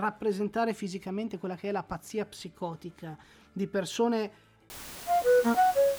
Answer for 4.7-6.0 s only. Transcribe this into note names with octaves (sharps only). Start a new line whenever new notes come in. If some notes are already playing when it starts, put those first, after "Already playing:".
F5
B4
A#3
F#5
C#5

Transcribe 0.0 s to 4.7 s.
rappresentare fisicamente quella che è la pazzia psicotica di persone